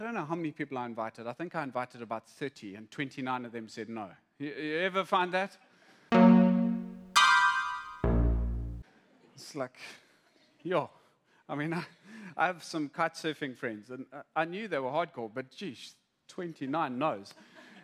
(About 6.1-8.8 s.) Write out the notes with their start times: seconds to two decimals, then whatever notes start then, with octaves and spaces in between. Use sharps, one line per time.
6.12 F#3 A#3
7.16 B5 C6 D6 D#6 F6 G6
8.04 A#1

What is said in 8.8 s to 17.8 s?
It's like, yo. I mean, I, I have some kite surfing friends, and I knew they were hardcore, but geez, 29 no's.